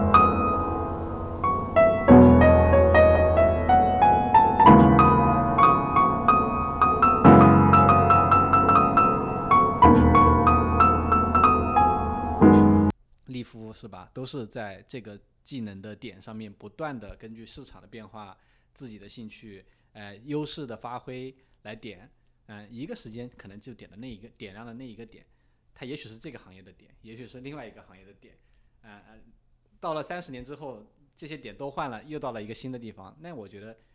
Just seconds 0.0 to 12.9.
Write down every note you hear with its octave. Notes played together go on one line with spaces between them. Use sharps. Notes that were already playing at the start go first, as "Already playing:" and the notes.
Already playing: F#1 E2 G#3 E6
D#6
C#6
E5
E1 E2 B2 F#3 B3 C#5
D#5
C#5
D#5
D#5
E5
F#5
G#5
A5
A5
D#2 C#3 E3 G#3 B3 B5
D#6
C#6
D#6
C#6
D#6
D#6
E6
F#2 C#3 E3 G#3 B3 E6
D#6
E6
D#6
E6
E6
E6
E6
D#6
E6
C#6
E1 D#2 D#3 B5
C#6
D#6
E6
E6
E6
D#6
G#5
F#2 D#3 G#3 B3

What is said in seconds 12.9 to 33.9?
利夫是吧，都是在这个技能的点上面不断的根据市场的变化、自己的兴趣、呃优势的发挥来点，嗯、一个时间可能就点了那一个点亮了那一个点，它也许是这个行业的点，也许是另外一个行业的点，呃呃，到了三十年之后，这些点都换了，又到了一个新的地方，那我觉得